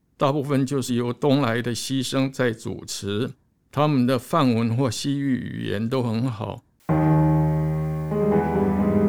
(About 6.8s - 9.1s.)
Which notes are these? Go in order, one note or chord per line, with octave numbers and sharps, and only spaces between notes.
D#2 D#3
G#3
G3
E2 E3
G2 G3
G#2 G#3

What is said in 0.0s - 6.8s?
大部分就是由东来的西僧在主持。他们的梵文或西域语言都很好，